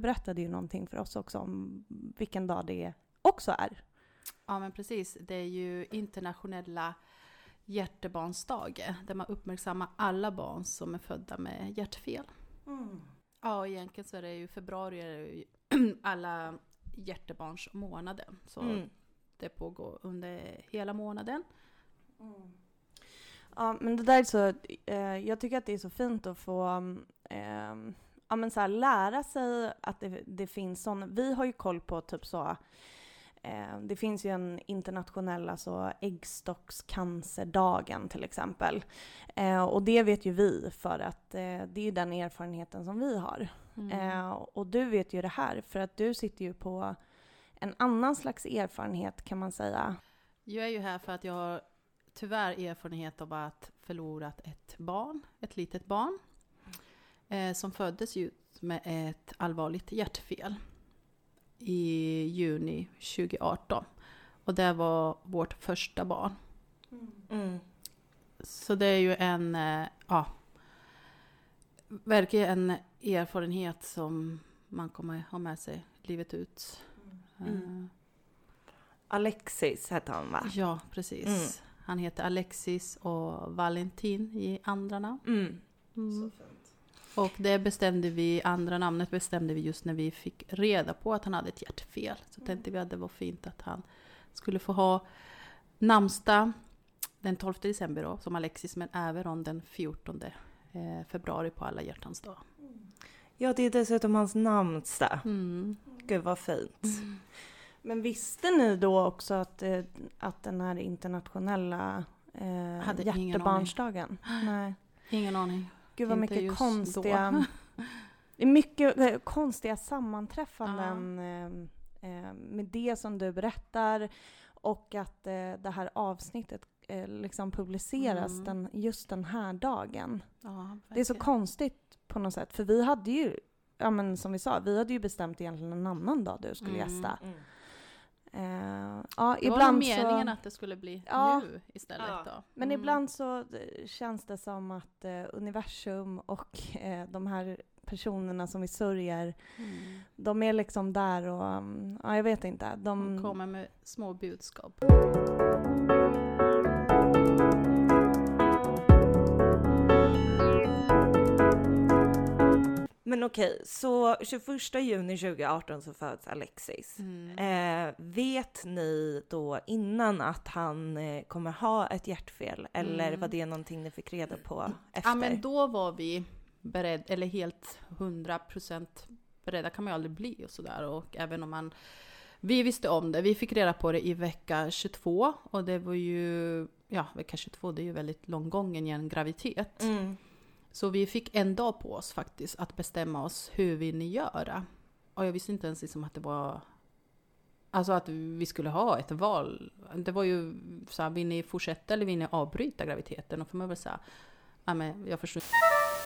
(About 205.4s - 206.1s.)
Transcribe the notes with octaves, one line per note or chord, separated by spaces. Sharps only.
A#5
E5
D5